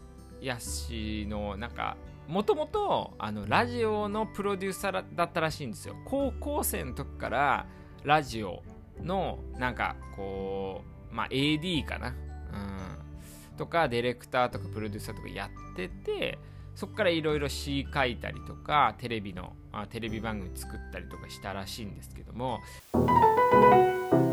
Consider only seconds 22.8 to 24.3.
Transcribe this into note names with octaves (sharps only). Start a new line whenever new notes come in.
F1 E2 B2
B5
A#5
A4 A5
B4 B5
C#2 B2 G#3 B4 B5
B4 B5
F#4 F#5
C3 E3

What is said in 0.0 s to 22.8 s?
康のなんかもともとあのラジオのプロデューサーだったらしいんですよ。高校生の時からラジオ のなんかこうまあ AD かな。うん。とかディレクターとかプロデューサーとかやっててそこからいろいろ詩書いたりとかテレビのあテレビ番組作ったりとかしたらしいんですけども